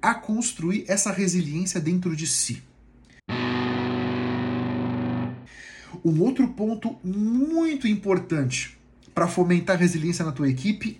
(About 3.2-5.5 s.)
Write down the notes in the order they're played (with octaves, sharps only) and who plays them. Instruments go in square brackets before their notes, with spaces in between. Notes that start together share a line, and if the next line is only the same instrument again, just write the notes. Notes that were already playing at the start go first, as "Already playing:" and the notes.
[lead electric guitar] G2 B2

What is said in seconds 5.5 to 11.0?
Um outro ponto muito importante para fomentar resiliência na tua equipe